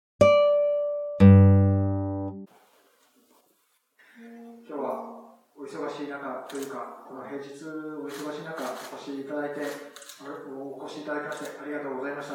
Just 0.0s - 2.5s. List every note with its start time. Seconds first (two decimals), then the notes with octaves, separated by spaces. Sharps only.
0.21 D5
1.20 G2